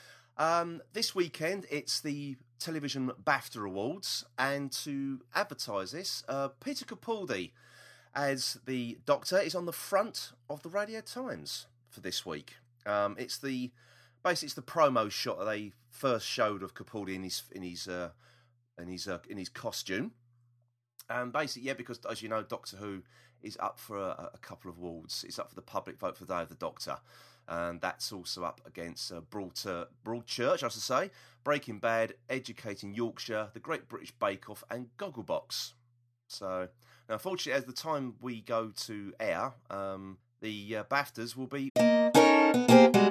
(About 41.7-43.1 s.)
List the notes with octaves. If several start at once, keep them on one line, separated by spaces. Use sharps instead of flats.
A#3 D#5
C#4 D#4 A4 A#4 C#5
B3
A#3 F4 G4 G#4 C5
G3 G#3 F#4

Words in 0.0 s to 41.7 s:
um, this weekend it's the Television BAFTA Awards, and to advertise this, uh, Peter Capaldi as the Doctor is on the front of the Radio Times for this week. Um, it's the basically it's the promo shot that they first showed of Capaldi in his in his uh, in his uh, in his costume. And basically, yeah, because as you know, Doctor Who is up for a, a, couple of awards. It's up for the public vote for the Day of the Doctor, and that's also up against uh, Broad, Broadchurch, I should say, Breaking Bad, Educating Yorkshire, The Great British Bake Off, and Gogglebox. So now, unfortunately, as the time we go to air, um, the uh, BAFTAs will be